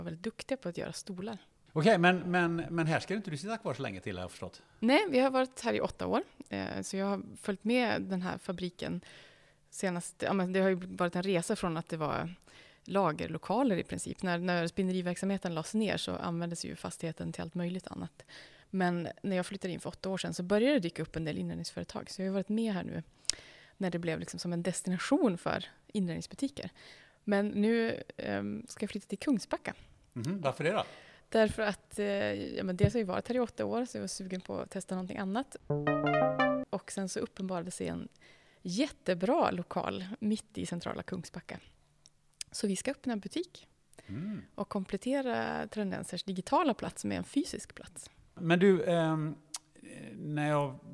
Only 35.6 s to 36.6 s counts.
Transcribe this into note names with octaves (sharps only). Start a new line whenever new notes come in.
D3
D3 D#5
D3 F5
D#5
C4
C4 D5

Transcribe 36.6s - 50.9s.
Och sen så uppenbarade sig en jättebra lokal mitt i centrala Kungsbacka. Så vi ska öppna en butik Mm. och komplettera Trendensers digitala plats med en fysisk plats. Men du, ehm, när jag